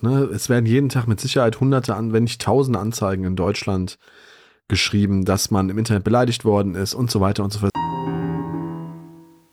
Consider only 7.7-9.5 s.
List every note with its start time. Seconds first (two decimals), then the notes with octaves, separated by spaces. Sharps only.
7.75 E2 A#5
7.91 C3
8.06 E2
8.21 E2
8.38 E2
8.53 E3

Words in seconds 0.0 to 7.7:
Ne? Es werden jeden Tag mit Sicherheit hunderte, wenn nicht tausende Anzeigen in Deutschland geschrieben, dass man im Internet beleidigt worden ist und so weiter und so fort.